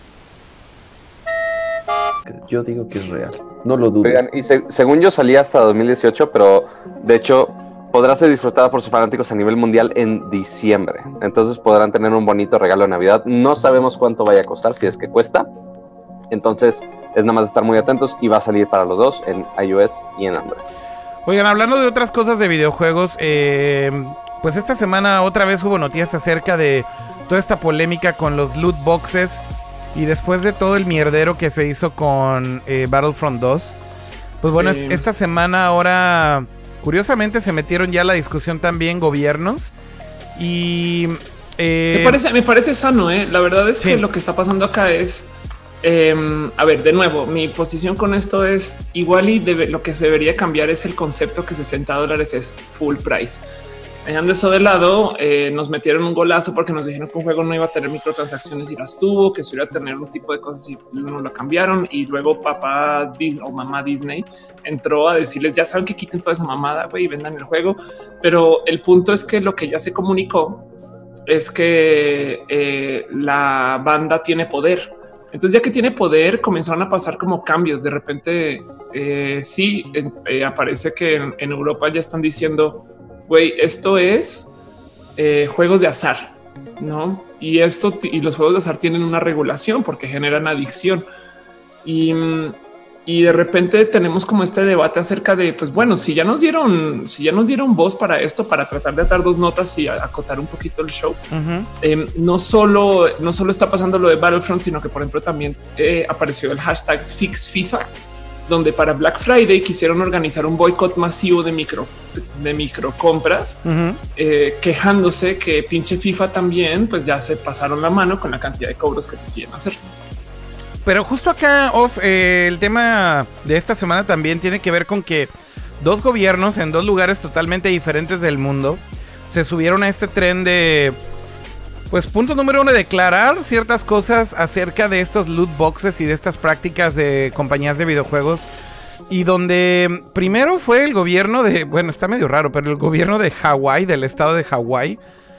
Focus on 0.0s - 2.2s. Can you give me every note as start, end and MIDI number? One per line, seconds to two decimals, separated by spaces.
1.26 1.77 76
1.26 1.76 94
1.88 2.09 68
1.88 2.09 75
1.88 2.09 77
1.88 2.17 86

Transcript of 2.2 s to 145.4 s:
Yo digo que es real. No lo dudes. Oigan, y se- según yo salía hasta 2018, pero de hecho podrá ser disfrutada por sus fanáticos a nivel mundial en diciembre. Entonces podrán tener un bonito regalo de Navidad. No sabemos cuánto vaya a costar, si es que cuesta. Entonces es nada más estar muy atentos y va a salir para los dos en iOS y en Android. Oigan, hablando de otras cosas de videojuegos, eh, pues esta semana otra vez hubo noticias acerca de toda esta polémica con los loot boxes y después de todo el mierdero que se hizo con eh, Battlefront 2. Pues bueno, Sí. esta semana ahora, curiosamente, se metieron ya a la discusión también gobiernos y... eh, Me parece, me parece sano, ¿eh? La verdad es Sí. que lo que está pasando acá es. em, a ver, de nuevo, mi posición con esto es igual y debe- lo que se debería cambiar es el concepto que 60 dólares es full price. Dejando eso de lado, eh, nos metieron un golazo porque nos dijeron que un juego no iba a tener microtransacciones y las tuvo, que se iba a tener un tipo de cosas y no lo cambiaron. Y luego papá Disney o mamá Disney entró a decirles ya saben que quiten toda esa mamada güey, y vendan el juego. Pero el punto es que lo que ya se comunicó es que eh, la banda tiene poder. Entonces, ya que tiene poder, comenzaron a pasar como cambios. De repente, eh, sí, aparece que en, en Europa ya están diciendo, güey, esto es eh, juegos de azar, ¿no? Y esto y los juegos de azar tienen una regulación porque generan adicción. Y, y de repente tenemos como este debate acerca de, pues bueno, si ya nos dieron, si ya nos dieron voz para esto, para tratar de atar dos notas y acotar un poquito el show, eh, no solo no solo está pasando lo de Battlefront, sino que por ejemplo también eh, apareció el hashtag Fix FIFA, donde para Black Friday quisieron organizar un boicot masivo de micro de micro compras, eh, quejándose que pinche FIFA también, pues ya se pasaron la mano con la cantidad de cobros que te quieren hacer. Pero justo acá, Off, eh, el tema de esta semana también tiene que ver con que dos gobiernos en dos lugares totalmente diferentes del mundo se subieron a este tren de... Pues punto número uno, declarar ciertas cosas acerca de estos loot boxes y de estas prácticas de compañías de videojuegos. Y donde primero fue el gobierno de... Bueno, está medio raro, pero el gobierno de Hawái, del estado de Hawái.